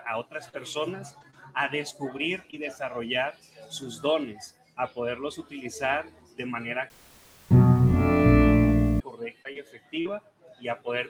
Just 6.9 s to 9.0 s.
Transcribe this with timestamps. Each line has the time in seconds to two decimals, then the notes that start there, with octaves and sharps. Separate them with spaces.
7.51 F1 B2 F#3
7.89 F2 A3 D4
8.24 A#1